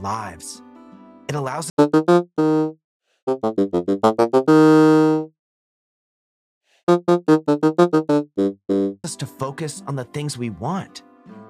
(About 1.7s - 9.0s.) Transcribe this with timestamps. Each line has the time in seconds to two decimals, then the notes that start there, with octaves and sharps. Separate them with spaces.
1.78 D3
1.93 D#3
2.08 F3
2.38 D#3
3.27 C3
3.43 A2
3.58 G2
3.73 F2
3.88 G2
4.03 A2
4.18 A#2
4.33 C3
4.48 D#3
6.88 F3
7.08 F3
7.28 D#3
7.48 D3
7.63 D#3
7.78 F3
7.93 D#3
8.09 D3
8.38 G2
8.69 G2